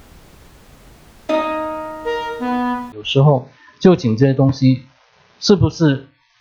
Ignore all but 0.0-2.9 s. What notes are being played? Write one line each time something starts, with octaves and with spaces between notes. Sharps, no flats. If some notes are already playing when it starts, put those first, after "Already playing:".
A#3 D#4 D#5
A#4
B3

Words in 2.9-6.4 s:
有时候究竟这些东西是不是